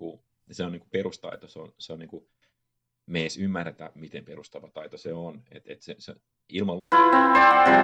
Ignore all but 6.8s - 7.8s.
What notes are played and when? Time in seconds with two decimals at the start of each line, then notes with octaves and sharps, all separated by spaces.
6.92 E4 F4 B4
7.12 C4
7.35 C5 D5 G5
7.51 F#5
7.66 C3 F3 G3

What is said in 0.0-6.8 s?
kuin, se on niin kuin perustaito, se on, se on niin kuin me edes ymmärretä, miten perustava taito se on. Et, et se, se, ilman